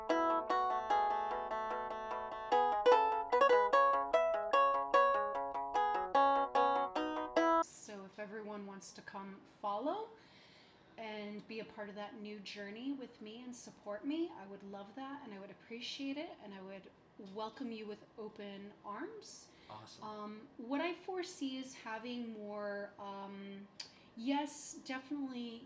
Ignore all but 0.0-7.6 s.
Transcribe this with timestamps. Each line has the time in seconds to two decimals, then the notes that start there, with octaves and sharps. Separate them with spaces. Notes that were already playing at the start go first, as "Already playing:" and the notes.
Already playing: A3
0.09 B2 E4
0.30 A3
0.49 B2 F#4
0.70 A3
0.90 B2 G#4
1.10 A3
1.31 B2
1.51 A3
1.70 B2
1.90 A3
2.11 B2
2.32 A3
2.52 B3 G#4
2.72 G#3
2.86 B4
2.92 C#3 A4
3.12 C#3
3.32 B3 B4
3.41 C#5
3.49 G#3 B4
3.73 C#3 C#5
3.93 C#3
4.13 B3 E5
4.34 G#3
4.53 C#3 C#5
4.74 C#3
4.94 B3 C#5
5.14 G#3
5.35 C#3
5.54 C#3
5.74 B3 G#4
5.94 F#3
6.15 B2 C#4
6.35 B2
6.55 B3 C#4
6.75 F#3
6.95 B2 D#4
7.16 B2
7.36 B3 E4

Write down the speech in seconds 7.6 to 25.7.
So if everyone wants to come follow and be a part of that new journey with me and support me, I would love that and I would appreciate it and I would welcome you with open arms. Awesome. Um, what I foresee is having more. Um, yes, definitely.